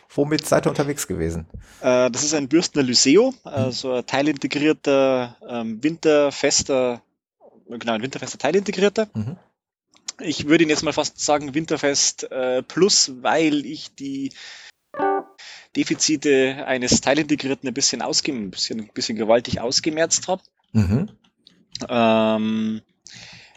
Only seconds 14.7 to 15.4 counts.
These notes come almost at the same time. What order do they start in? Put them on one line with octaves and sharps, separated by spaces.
D5 C#5 D4 G4 F#5